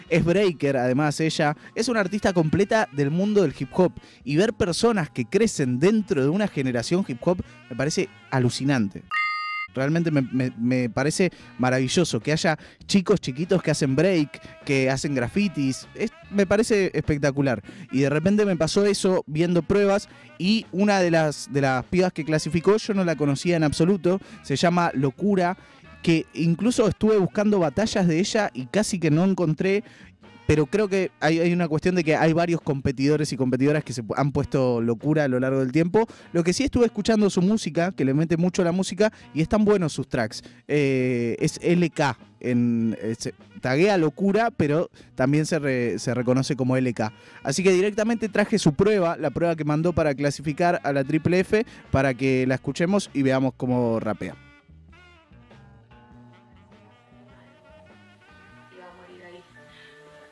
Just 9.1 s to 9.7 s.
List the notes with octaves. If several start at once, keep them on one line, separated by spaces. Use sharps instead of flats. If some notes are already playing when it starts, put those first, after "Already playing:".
D#6 A#6 C7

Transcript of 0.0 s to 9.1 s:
es breaker además ella, es una artista completa del mundo del hip hop y ver personas que crecen dentro de una generación hip hop me parece alucinante.